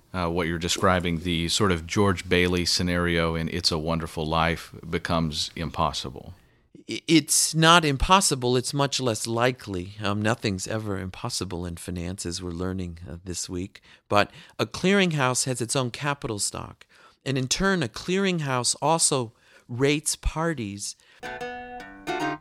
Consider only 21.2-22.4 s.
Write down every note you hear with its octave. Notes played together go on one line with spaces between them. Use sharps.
B2 A3 B3
B3
G2
A3 D4 F4 F#4
D3 D#4 F4 G4 A#5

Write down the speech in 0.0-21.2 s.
uh, what you're describing, the sort of George Bailey scenario in It's a Wonderful Life becomes impossible it's not impossible. It's much less likely. Um, nothing's ever impossible in finance, as we're learning uh, this week. But a clearinghouse has its own capital stock. And in turn, a clearinghouse also rates parties